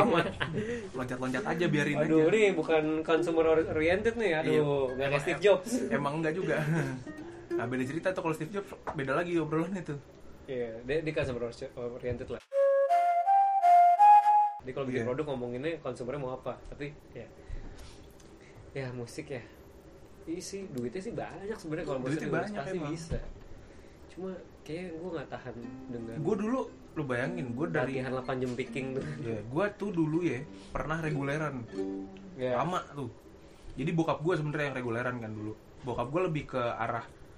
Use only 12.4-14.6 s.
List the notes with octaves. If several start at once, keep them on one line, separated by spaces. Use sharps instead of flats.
C#5
F5
G5
F5
G#5
G#5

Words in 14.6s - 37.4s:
Dia kalau bikin Iya. produk ngomonginnya konsumernya mau apa. Tapi ya, ya musik ya. Iya sih, duitnya sih banyak sebenarnya kalau Duitnya banyak pasti emang. bisa. Cuma kayak gue nggak tahan dengan Gue dulu lu bayangin gue dari latihan 8 jam picking tuh. ya gue tuh dulu ya pernah reguleran Ya. lama tuh jadi bokap gue sebenarnya yang reguleran kan dulu bokap gue lebih ke arah